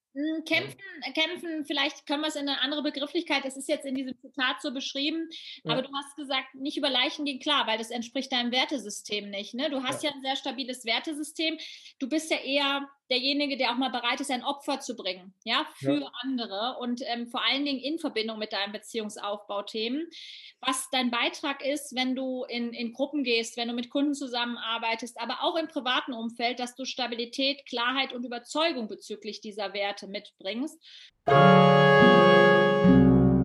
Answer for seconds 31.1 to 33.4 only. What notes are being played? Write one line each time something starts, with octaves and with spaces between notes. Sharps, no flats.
D3 F#3 G#4 C#5 F5
D3 F3 G3 B3
C2 F#3 C4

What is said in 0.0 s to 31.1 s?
Hm, kämpfen, kämpfen, vielleicht können wir es in eine andere Begrifflichkeit, das ist jetzt in diesem Zitat so beschrieben, ja. aber du hast gesagt, nicht über Leichen gehen, klar, weil das entspricht deinem Wertesystem nicht. Ne? Du hast ja. ja ein sehr stabiles Wertesystem. Du bist ja eher derjenige, der auch mal bereit ist, ein Opfer zu bringen, ja, für ja. andere und ähm, vor allen Dingen in Verbindung mit deinen Beziehungsaufbauthemen. Was dein Beitrag ist, wenn du in, in Gruppen gehst, wenn du mit Kunden zusammenarbeitest, aber auch im privaten Umfeld, dass du Stabilität, Klarheit und Überzeugung bezüglich dieser Werte mitbringst.